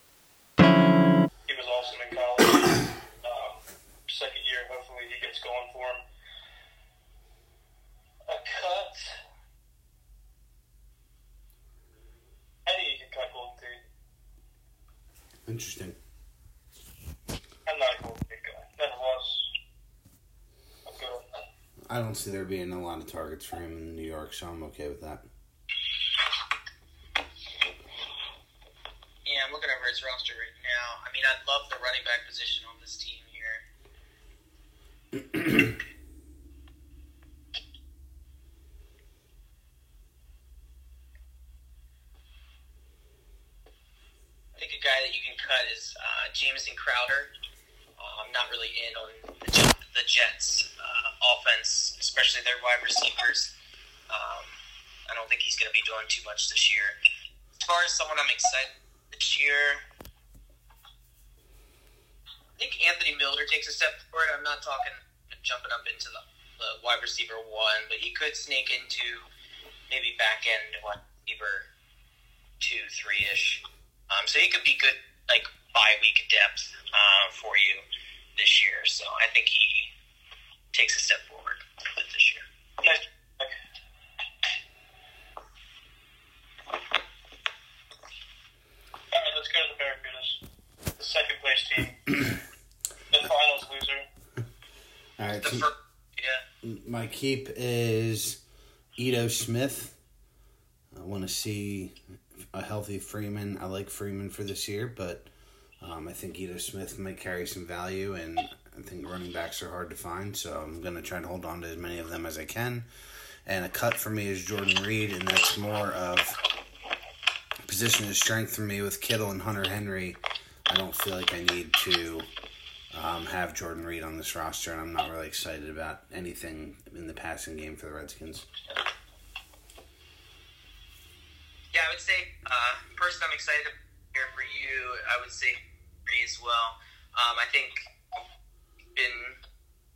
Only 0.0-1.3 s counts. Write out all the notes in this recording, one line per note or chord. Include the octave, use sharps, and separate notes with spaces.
D3 F3 F#3 C#4 E4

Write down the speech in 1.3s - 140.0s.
He was awesome in college. Um, second year, hopefully he gets going for him. A cut. I think you can cut Golden Tate. Interesting. I'm not a Golden Tate guy. Never was. I'm good on that. I don't see there being a lot of targets for him in New York, so I'm okay with that. Yeah, I'm looking over his roster right now. I mean, I love the running back position on this team here. I think a guy that you can cut is uh, Jamison Crowder. Uh, I'm not really in on the, Jet- the Jets' uh, offense, especially their wide receivers. Um, I don't think he's going to be doing too much this year. As far as someone I'm excited this year, I think Anthony Miller takes a step forward. I'm not talking jumping up into the, the wide receiver one, but he could sneak into maybe back end wide receiver two, three ish. Um, so he could be good, like bye week depth uh, for you this year. So I think he takes a step forward my keep is Ito Smith. I want to see a healthy Freeman. I like Freeman for this year, but um, I think Ito Smith might carry some value, and I think running backs are hard to find, so I'm going to try to hold on to as many of them as I can. And a cut for me is Jordan Reed, and that's more of position of strength for me with Kittle and Hunter Henry. I don't feel like I need to um, have Jordan Reed on this roster, and I'm not really excited about anything in the passing game for the Redskins. Yeah, I would say uh, person I'm excited here for you. I would say me as well. Um, I think been